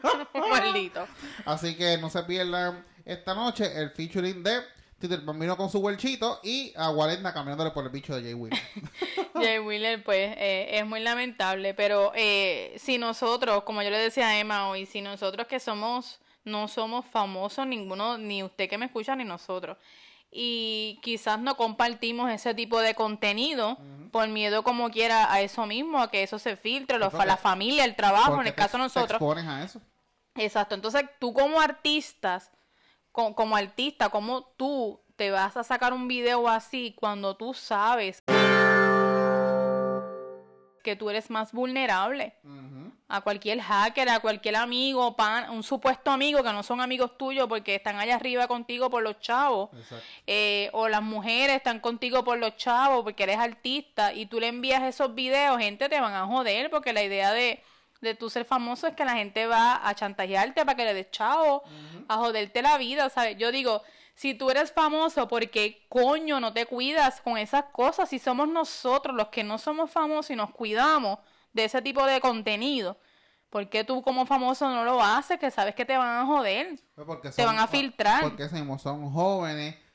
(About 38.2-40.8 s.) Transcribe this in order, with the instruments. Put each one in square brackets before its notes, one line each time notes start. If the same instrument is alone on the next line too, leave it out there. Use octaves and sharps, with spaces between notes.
[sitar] C3 G3 A4